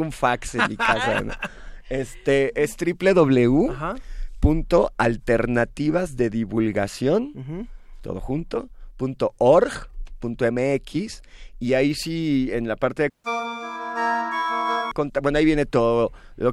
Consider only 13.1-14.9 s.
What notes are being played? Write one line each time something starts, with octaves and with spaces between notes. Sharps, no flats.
A#3 D6
A#3
E4
A#3
E4 A#5
E4
E4 C#6
A#3
A#3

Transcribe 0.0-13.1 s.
un fax en mi casa. ¿no? Este es www. Punto alternativas de divulgación Ujú. todo junto, punto org, punto mx, y ahí sí, en la parte de